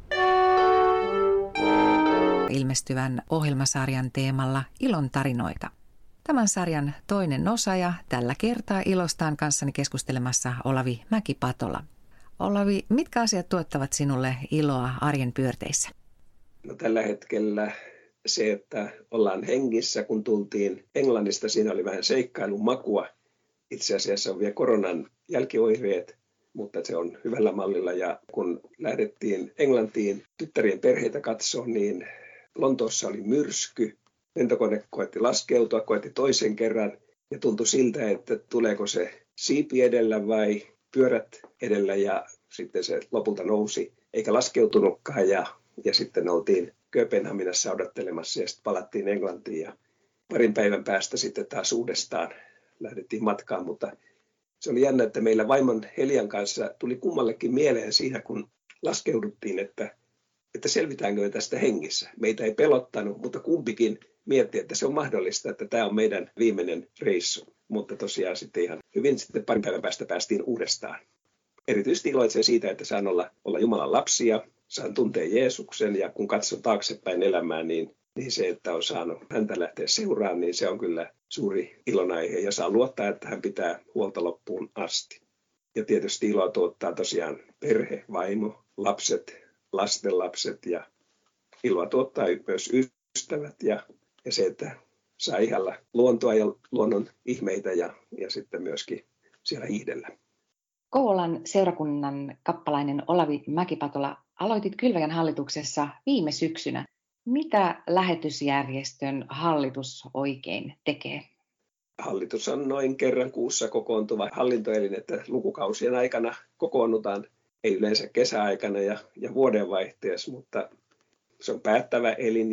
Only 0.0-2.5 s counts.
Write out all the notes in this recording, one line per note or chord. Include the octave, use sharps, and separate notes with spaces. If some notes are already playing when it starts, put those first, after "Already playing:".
F#4 D5
A4
G3
G#1 D#4 A4 G5
F#2 C#3 A4